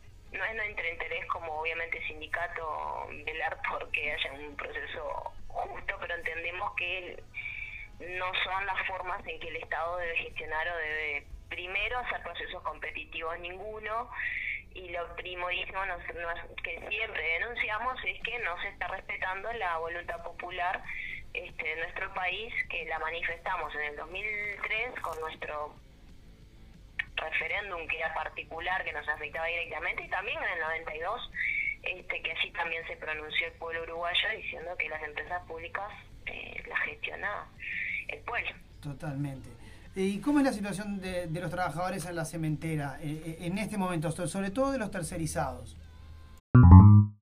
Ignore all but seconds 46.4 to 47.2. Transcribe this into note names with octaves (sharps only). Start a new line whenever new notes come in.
B2
F2
F#2
G#2